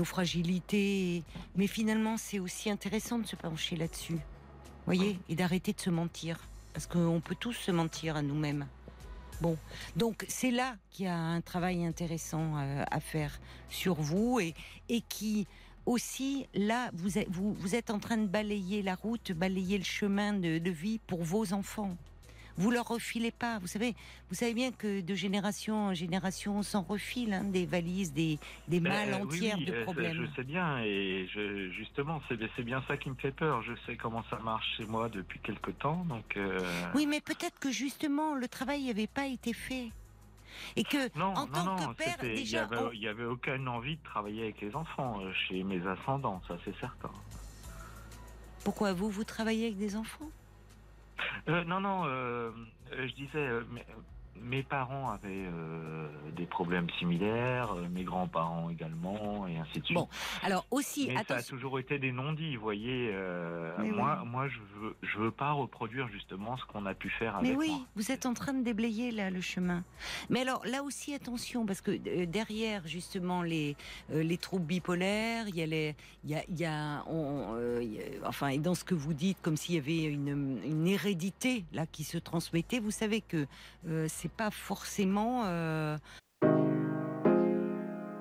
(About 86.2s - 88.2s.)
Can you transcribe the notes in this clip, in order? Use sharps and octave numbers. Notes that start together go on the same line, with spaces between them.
C3 D#3 G#3 D#4 F#4
F3 G#3 C4 F4 G#4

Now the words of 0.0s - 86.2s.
fragilités. Mais finalement, c'est aussi intéressant de se pencher là-dessus, voyez, et d'arrêter de se mentir parce qu'on peut tous se mentir à nous-mêmes. Bon, donc c'est là qu'il y a un travail intéressant euh, à faire sur vous et, et qui aussi là vous êtes, vous, vous êtes en train de balayer la route, balayer le chemin de, de vie pour vos enfants. Vous leur refilez pas. Vous savez, vous savez bien que de génération en génération, on s'en refile hein, des valises, des, des Ben, malles oui, entières oui, de problèmes. Je sais bien, et je, justement, c'est c'est bien ça qui me fait peur. Je sais comment ça marche chez moi depuis quelque temps, donc. euh, Oui, mais peut-être que justement le travail n'avait pas été fait. Et que Non, en non, tant non, que père, il y déjà, avait, on- aucune envie de travailler avec les enfants euh, chez mes ascendants, ça c'est certain. pourquoi vous vous travaillez avec des enfants? Euh, non, non, euh, je disais, mes, parents avaient euh, des problèmes similaires, euh, mes grands-parents également, et ainsi de suite. Bon, Alors aussi, Mais ça a attention. toujours été des non-dits, vous voyez. euh, moi, oui. moi, je veux, je veux pas reproduire justement ce qu'on a pu faire avec Mais oui, moi. vous êtes en train de déblayer là le chemin. Mais alors là aussi attention parce que euh, derrière justement les euh, les troubles bipolaires, il y a les il y a, il y a, on, euh, il y a- enfin et dans ce que vous dites comme s'il y avait une une hérédité là qui se transmettait. Vous savez que euh, c'est pas forcément euh,